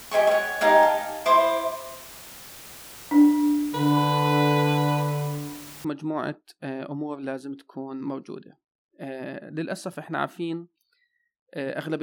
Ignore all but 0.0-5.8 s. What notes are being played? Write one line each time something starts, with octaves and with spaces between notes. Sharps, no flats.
G4 D#5 G#5 C#6
C#5 F#5
D#4 G4 F5 G#5
A5
E4 C5 C6 D6
D4
D3 B4